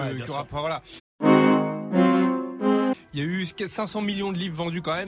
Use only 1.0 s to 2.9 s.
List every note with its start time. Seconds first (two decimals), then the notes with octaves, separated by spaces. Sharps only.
1.21 D#3 G#3 C4 F#4
1.92 F#3 C4 F4
2.62 G#3 C4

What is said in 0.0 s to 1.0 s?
Ouais, euh, bien qui sûr. aura- enfin, voilà,